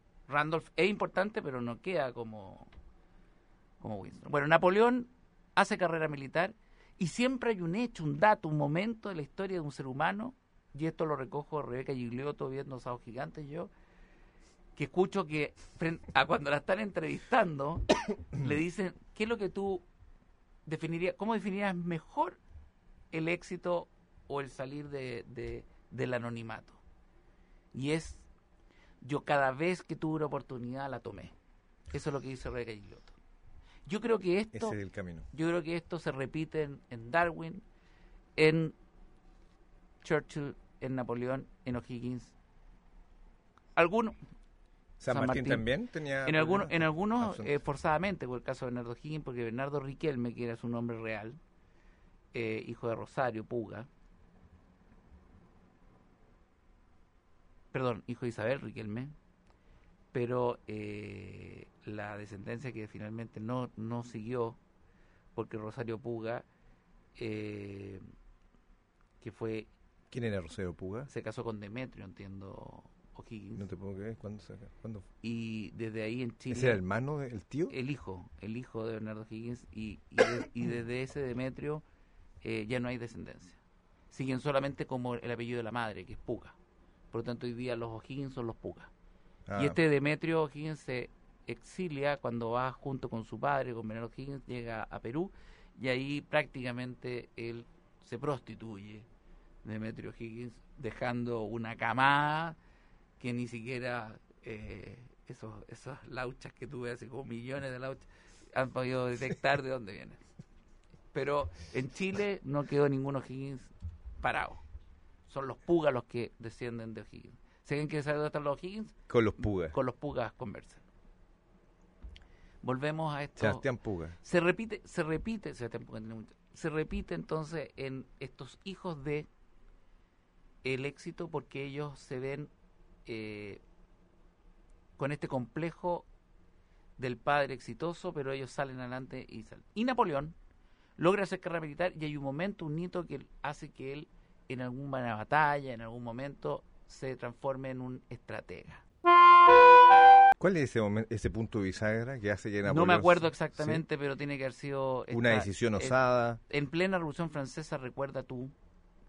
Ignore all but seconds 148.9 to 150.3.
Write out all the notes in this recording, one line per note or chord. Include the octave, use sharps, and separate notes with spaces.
F4
B4
G5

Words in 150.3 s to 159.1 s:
¿Cuál es ese, momen- ese punto bisagra que hace que No me acuerdo ¿sí? exactamente, pero tiene que haber sido... Una decisión osada. en plena Revolución Francesa, recuerda tú